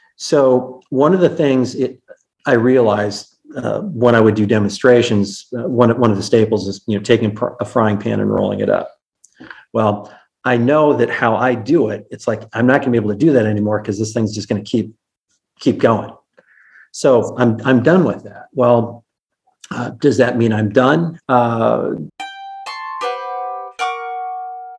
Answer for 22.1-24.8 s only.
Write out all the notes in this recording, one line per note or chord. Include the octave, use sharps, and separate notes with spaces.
G5
A5 C6 C#6
G4 B4 C5 F#5
A#4 F#5 C#6 D6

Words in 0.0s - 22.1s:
So one of the things it, I realized uh, when I would do demonstrations, uh, one one of the staples is you know taking a frying pan and rolling it up. Well, I know that how I do it, it's like I'm not going to be able to do that anymore because this thing's just going to keep keep going. So I'm I'm done with that. Well, uh, does that mean I'm done? Uh,